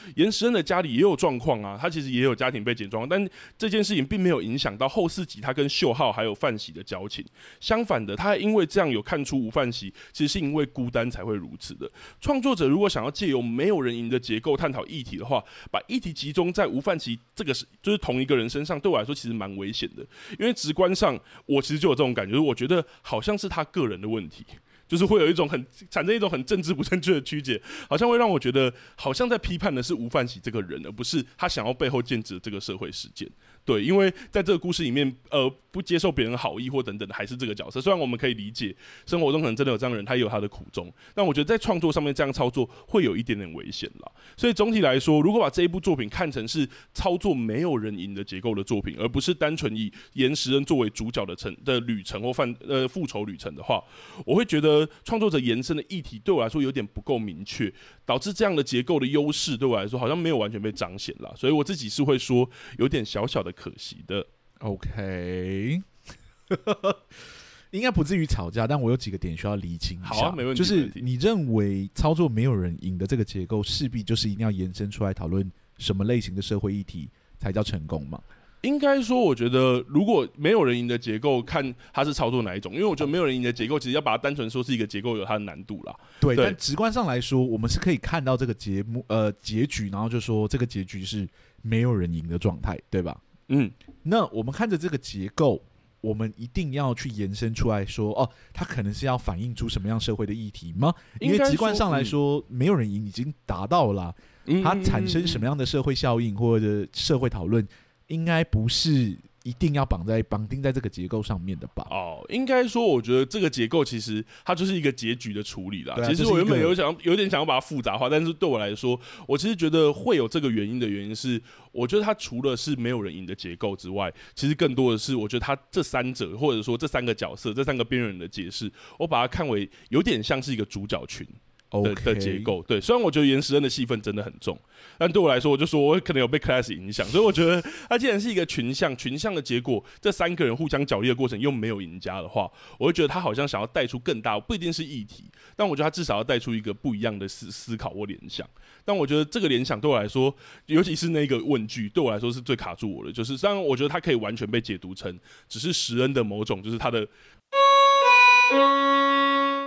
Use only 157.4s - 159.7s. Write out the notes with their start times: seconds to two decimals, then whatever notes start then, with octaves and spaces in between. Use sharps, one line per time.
157.53 C#5
158.03 B4
158.52 C#4